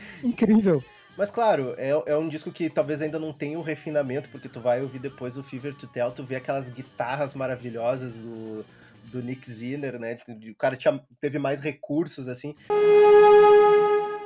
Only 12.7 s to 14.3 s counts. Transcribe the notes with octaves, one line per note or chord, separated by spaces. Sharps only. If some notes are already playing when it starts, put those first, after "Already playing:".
Already playing: G#4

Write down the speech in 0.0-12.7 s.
incrível. Mas claro, é, é um disco que talvez ainda não tenha o um refinamento, porque tu vai ouvir depois o Fever to Tell, tu vê aquelas guitarras maravilhosas do, do Nick Zinner, né? O cara tinha, teve mais recursos, assim.